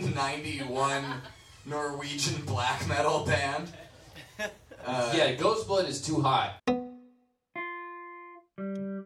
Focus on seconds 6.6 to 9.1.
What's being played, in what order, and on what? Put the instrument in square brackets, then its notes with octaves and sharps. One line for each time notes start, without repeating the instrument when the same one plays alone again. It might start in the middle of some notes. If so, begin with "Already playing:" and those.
[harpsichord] B3
[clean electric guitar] F4
G3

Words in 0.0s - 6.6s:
91 Norwegian black metal band. Uh, yeah, ghost blood is too hot.